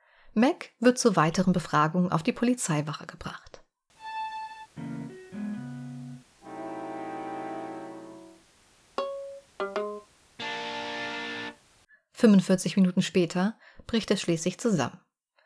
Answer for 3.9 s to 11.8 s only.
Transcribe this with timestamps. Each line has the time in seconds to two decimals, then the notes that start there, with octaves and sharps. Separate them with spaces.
4.01 A5
4.76 C#3 E3 A3 A#3 C#4
5.10 F#4
5.32 F#3 G#3 B3
5.53 C#3 B3
6.44 C3 F#3 A3 D#4 E4 G5
8.98 C#5
9.60 G3
9.76 G#3
10.40 A#3 D4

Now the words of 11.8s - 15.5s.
45 Minuten später bricht er schließlich zusammen.